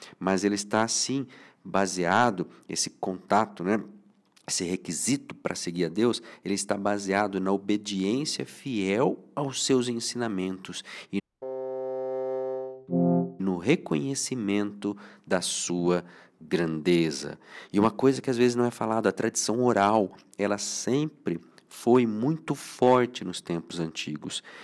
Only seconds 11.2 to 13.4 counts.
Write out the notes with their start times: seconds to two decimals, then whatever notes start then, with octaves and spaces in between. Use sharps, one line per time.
11.42 C3
12.89 C3 F3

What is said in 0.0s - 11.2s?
mas ele está assim baseado esse contato, né? Esse requisito para seguir a Deus, ele está baseado na obediência fiel aos seus ensinamentos e